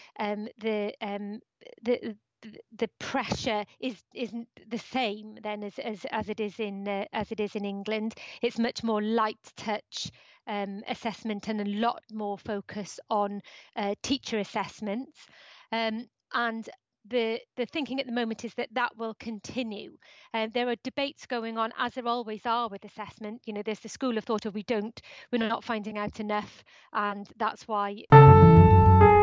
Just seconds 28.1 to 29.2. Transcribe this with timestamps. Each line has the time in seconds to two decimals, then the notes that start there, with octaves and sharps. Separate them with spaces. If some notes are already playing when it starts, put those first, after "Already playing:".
28.12 C#3 A4
28.27 F#2
28.42 E3
28.57 F#2
28.71 F#2
28.86 F#2
29.01 G#4